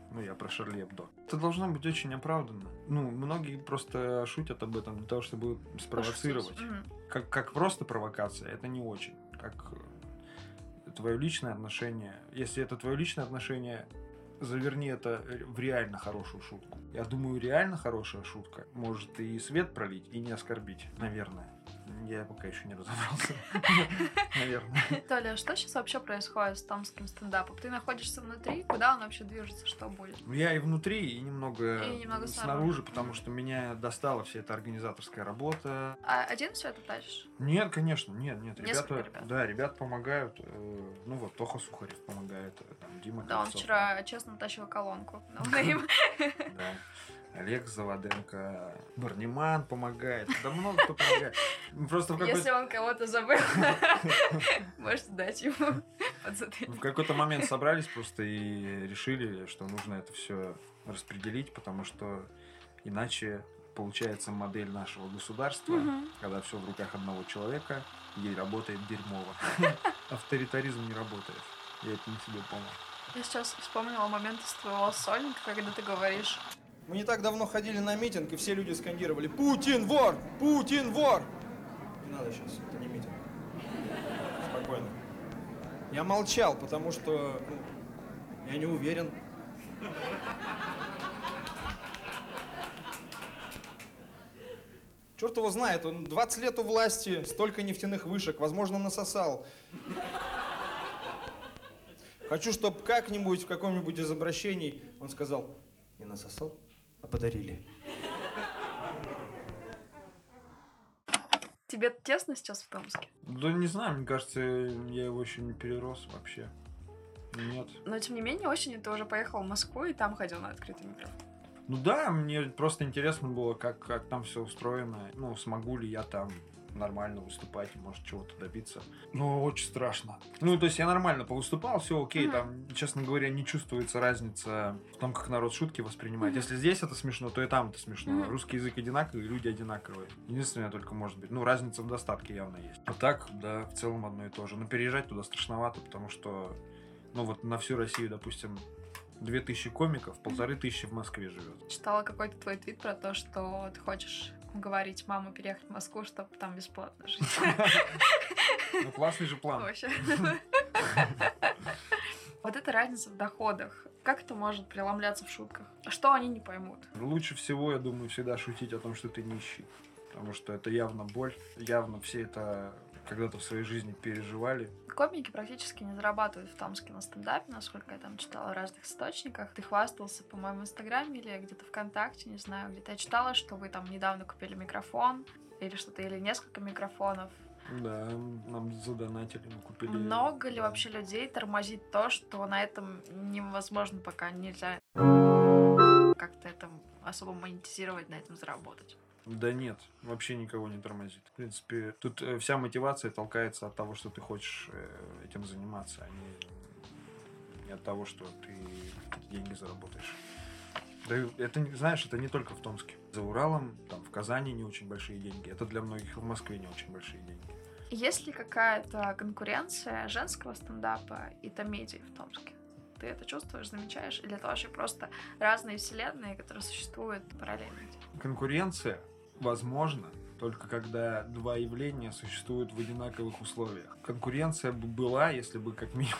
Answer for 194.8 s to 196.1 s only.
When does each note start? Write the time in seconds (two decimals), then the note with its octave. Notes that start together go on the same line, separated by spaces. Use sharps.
194.98 F#2 C#3 E6
195.77 F4 G4 G#4 E6